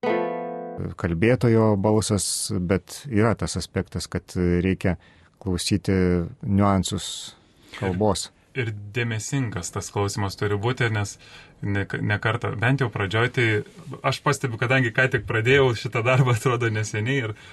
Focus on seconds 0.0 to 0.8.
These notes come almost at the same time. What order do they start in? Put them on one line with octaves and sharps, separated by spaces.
B3 A3 F3